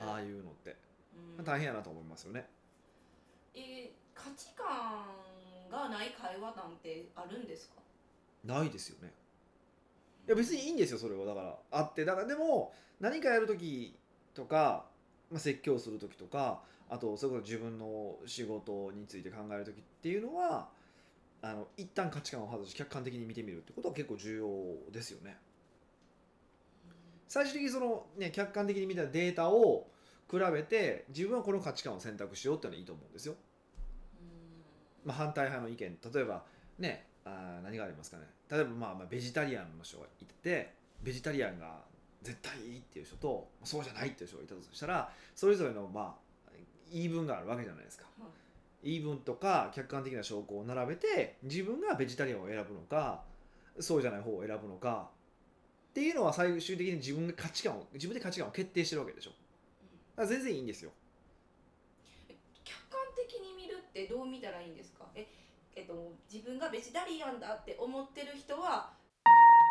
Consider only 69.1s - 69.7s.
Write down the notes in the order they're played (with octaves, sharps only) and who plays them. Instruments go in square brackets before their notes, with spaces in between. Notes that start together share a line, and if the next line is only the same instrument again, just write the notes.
[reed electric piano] A#5